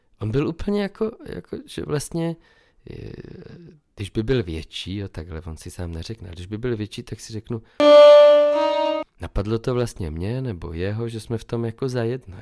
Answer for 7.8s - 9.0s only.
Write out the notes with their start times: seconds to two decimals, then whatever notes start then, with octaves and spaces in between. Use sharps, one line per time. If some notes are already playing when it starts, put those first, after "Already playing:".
Already playing: D4
8.54 D#4